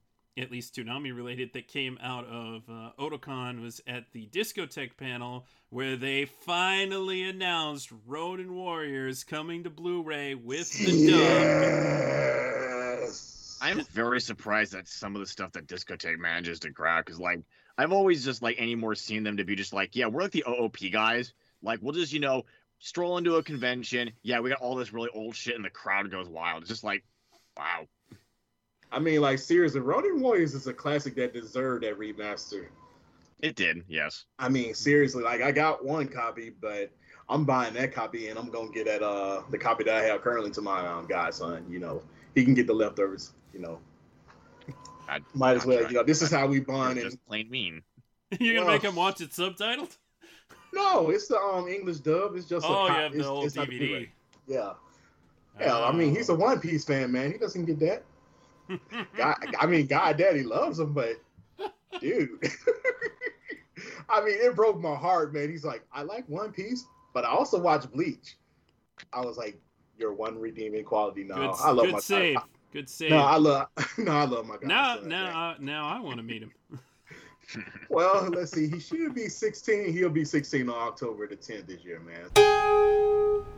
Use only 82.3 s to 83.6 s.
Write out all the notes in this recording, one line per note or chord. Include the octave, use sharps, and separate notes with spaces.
G#4 G5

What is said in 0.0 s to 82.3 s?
at least Toonami related, that came out of uh, Otakon was at the Discotek panel where they finally announced Ronin Warriors coming to Blu-ray with the dub. I'm very surprised at some of the stuff that Discotek manages to grab because, like, I've always just like anymore seen them to be just like, yeah, we're like the OOP guys. Like, we'll just you know stroll into a convention. Yeah, we got all this really old shit, and the crowd goes wild. It's just like, wow. I mean, like seriously, Ronin Warriors is a classic that deserved that remaster. It did, yes. I mean, seriously, like I got one copy, but I'm buying that copy and I'm gonna get that uh the copy that I have currently to my um godson. You know, he can get the leftovers. You know, I, might as well. Gotcha. You know, this is how we you're bond. And just plain mean. You're gonna Well- make him watch it subtitled? no, it's the um English dub. It's just a Oh, cop- you have the it's- old it's DVD. Yeah, yeah. I mean, he's a One Piece fan, man. He doesn't get that. God, I mean, God, Daddy loves him, but dude, I mean, it broke my heart, man. He's like, I like One Piece, but I also watch Bleach. I was like, you're one redeeming quality. No, good, I love good my save. I- Good save. no, I love no, I love my now, godson. now, uh, now I want to meet him. Well, let's see. He should be 16. He'll be 16 on October the 10th this year, man.